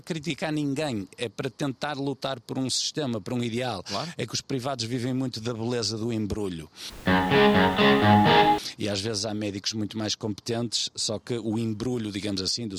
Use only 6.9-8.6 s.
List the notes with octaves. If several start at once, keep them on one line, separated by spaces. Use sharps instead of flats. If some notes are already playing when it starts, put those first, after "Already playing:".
F#2
C#3 G#3
F#2
C#3 G#3
G#2
D#3 A#3 D#4 G#4